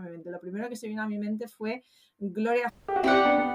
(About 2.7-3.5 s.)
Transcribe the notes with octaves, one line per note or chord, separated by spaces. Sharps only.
G4
F#4
C4 E4 G4 D5 F#5
B3 D4
B3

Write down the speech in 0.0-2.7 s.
mi mente. Lo primero que se vino a mi mente fue Gloria